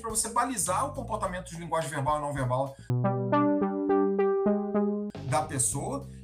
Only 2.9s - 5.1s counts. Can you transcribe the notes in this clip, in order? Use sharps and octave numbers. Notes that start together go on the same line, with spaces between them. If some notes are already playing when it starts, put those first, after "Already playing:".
Already playing: B2
G3
D4
G3
G4
G4
G#3
G#3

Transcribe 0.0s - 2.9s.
para você balizar o comportamento de linguagem verbal e não verbal